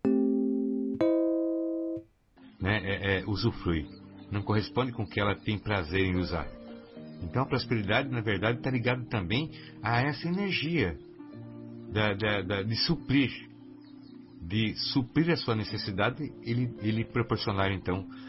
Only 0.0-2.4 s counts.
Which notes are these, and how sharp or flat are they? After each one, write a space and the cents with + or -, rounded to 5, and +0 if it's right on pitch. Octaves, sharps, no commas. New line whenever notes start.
A3 +0 C4 +10 G4 +0
E4 +0 C5 -20 D#5 +0